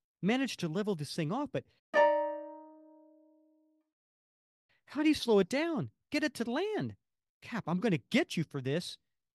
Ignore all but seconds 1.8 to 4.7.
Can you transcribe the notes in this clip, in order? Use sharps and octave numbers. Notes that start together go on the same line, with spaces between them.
D#4 D5 A#5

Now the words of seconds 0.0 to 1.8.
Managed to level this thing off, but